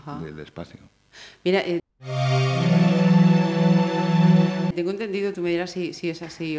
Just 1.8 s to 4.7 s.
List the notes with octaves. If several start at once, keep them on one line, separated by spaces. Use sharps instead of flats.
C3 D#5 F5 C#6 D6
E3 F#3 A5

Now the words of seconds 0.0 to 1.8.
del espacio. Mira, eh,